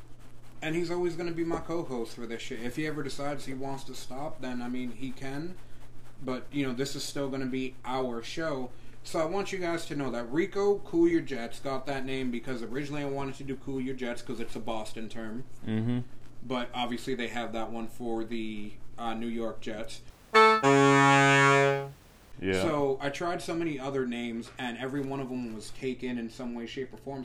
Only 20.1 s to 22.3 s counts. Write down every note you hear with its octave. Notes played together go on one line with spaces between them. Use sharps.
A3 A4
C#3